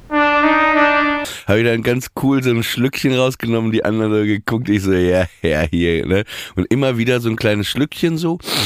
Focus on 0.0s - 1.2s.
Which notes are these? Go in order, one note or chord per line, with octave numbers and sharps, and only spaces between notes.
D4
D#4
D4